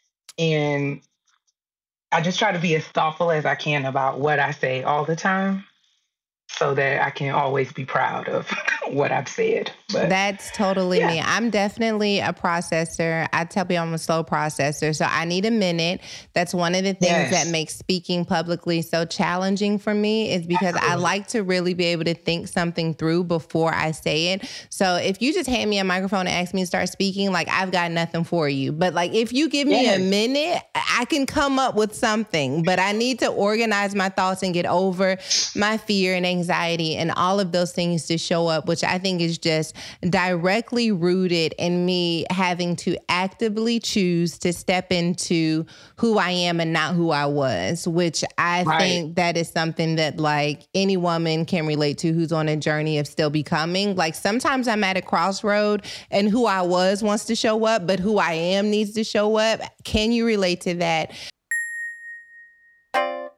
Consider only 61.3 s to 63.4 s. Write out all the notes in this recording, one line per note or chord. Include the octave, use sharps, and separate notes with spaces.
A#6
C4 F4 D5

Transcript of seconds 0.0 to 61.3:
and I just try to be as thoughtful as I can about what I say all the time so that I can always be proud of what I've said. But that's totally yeah. me. I'm definitely a processor. I tell people I'm a slow processor, so I need a minute. That's one of the things yes. that makes speaking publicly so challenging for me is because Absolutely. I like to really be able to think something through before I say it. So if you just hand me a microphone and ask me to start speaking, like I've got nothing for you. But like if you give me yes. a minute, I can come up with something, but I need to organize my thoughts and get over my fear and anxiety and all of those things to show up, which I think is just directly rooted in me having to actively choose to step into who I am and not who I was, which I right. think that is something that like any woman can relate to who's on a journey of still becoming. Like sometimes I'm at a crossroad and who I was wants to show up, but who I am needs to show up. Can you relate to that?